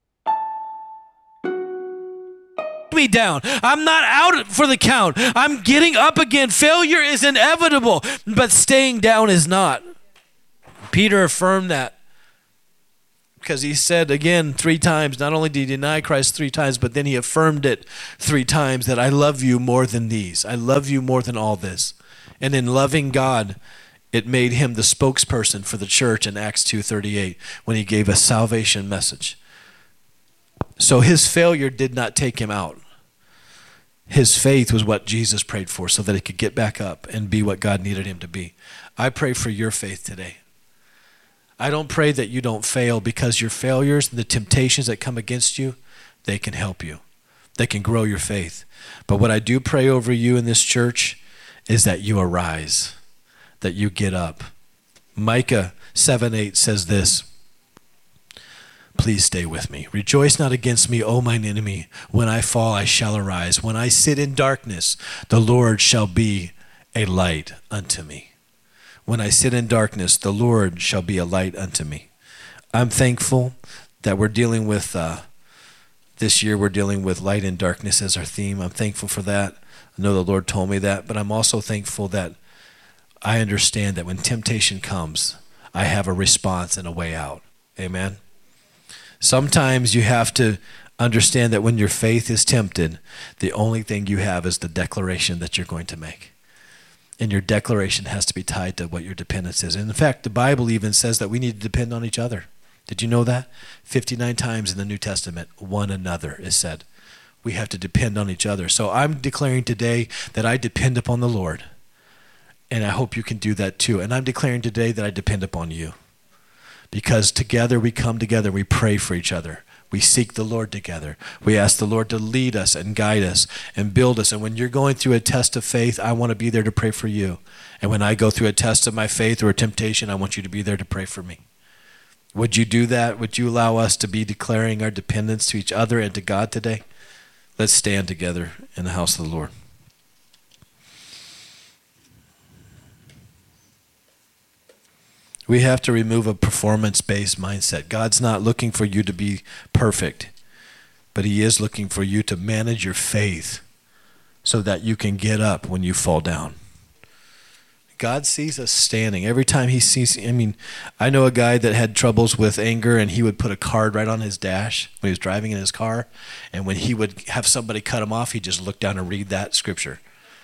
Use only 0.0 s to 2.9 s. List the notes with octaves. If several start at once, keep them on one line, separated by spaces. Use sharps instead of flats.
A5
F#4
D#5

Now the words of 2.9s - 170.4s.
me down. I'm not out for the count. I'm getting up again. Failure is inevitable, but staying down is not. Peter affirmed that because he said again three times, not only did he deny Christ three times, but then he affirmed it three times that I love you more than these. I love you more than all this. And in loving God, it made him the spokesperson for the church in Acts 2:38 when he gave a salvation message. So his failure did not take him out. His faith was what Jesus prayed for so that he could get back up and be what God needed him to be. I pray for your faith today. I don't pray that you don't fail because your failures and the temptations that come against you, they can help you. They can grow your faith. But what I do pray over you in this church is that you arise, that you get up. Micah 7 8 says this Please stay with me. Rejoice not against me, O mine enemy. When I fall, I shall arise. When I sit in darkness, the Lord shall be a light unto me. When I sit in darkness, the Lord shall be a light unto me. I'm thankful that we're dealing with, uh, this year, we're dealing with light and darkness as our theme. I'm thankful for that. I know the Lord told me that, but I'm also thankful that I understand that when temptation comes, I have a response and a way out. Amen. Sometimes you have to understand that when your faith is tempted, the only thing you have is the declaration that you're going to make. And your declaration has to be tied to what your dependence is. And in fact, the Bible even says that we need to depend on each other. Did you know that? 59 times in the New Testament, one another is said. We have to depend on each other. So I'm declaring today that I depend upon the Lord. And I hope you can do that too. And I'm declaring today that I depend upon you. Because together we come together, we pray for each other. We seek the Lord together. We ask the Lord to lead us and guide us and build us. And when you're going through a test of faith, I want to be there to pray for you. And when I go through a test of my faith or a temptation, I want you to be there to pray for me. Would you do that? Would you allow us to be declaring our dependence to each other and to God today? Let's stand together in the house of the Lord. We have to remove a performance based mindset. God's not looking for you to be perfect, but He is looking for you to manage your faith so that you can get up when you fall down. God sees us standing. Every time He sees, I mean, I know a guy that had troubles with anger and he would put a card right on his dash when he was driving in his car. And when he would have somebody cut him off, he'd just look down and read that scripture.